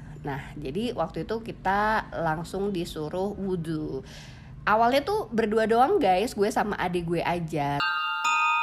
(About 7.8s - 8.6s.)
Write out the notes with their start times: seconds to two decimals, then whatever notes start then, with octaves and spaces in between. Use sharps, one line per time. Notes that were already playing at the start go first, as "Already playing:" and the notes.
Already playing: A5 D#6 F6 G6 F7
8.24 A#5 D#6 F6 D#7